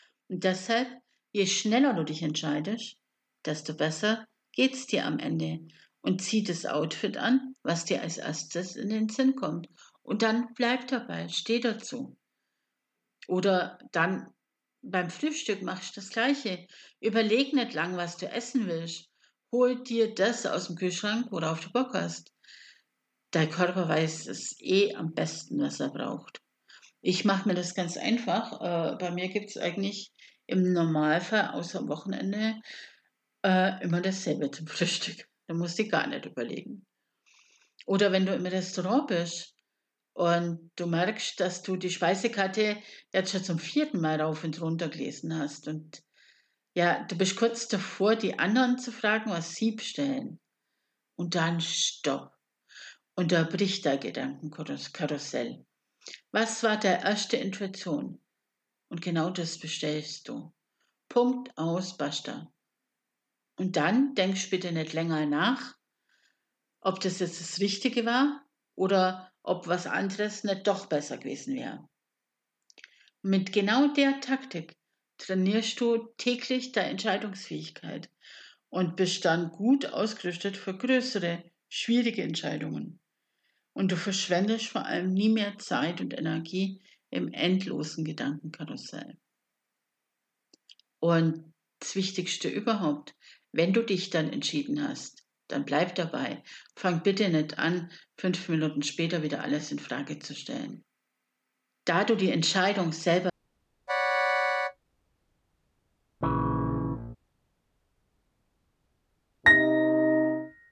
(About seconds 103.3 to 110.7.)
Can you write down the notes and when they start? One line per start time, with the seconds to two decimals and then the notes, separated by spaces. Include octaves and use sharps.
103.89 C#5 D5 F#5 B5
106.23 A#1 C#3 E3
109.46 C3 D#4 A#6